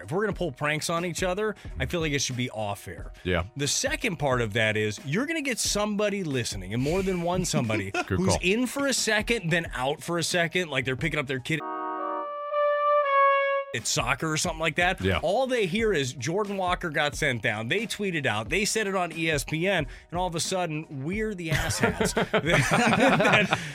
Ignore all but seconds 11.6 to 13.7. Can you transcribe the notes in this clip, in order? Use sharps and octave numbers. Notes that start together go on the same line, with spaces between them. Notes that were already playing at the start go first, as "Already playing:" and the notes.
Already playing: A#3 D#4 F#4
D5
D5
C#5